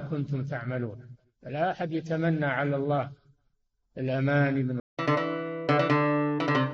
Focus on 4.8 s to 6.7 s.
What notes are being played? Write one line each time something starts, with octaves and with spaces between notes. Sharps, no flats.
E3
D3
E3
D3
E3
D3
E3
D3
C3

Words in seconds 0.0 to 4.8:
كنتم تعملون. فلا أحد يتمنى على الله الأمان من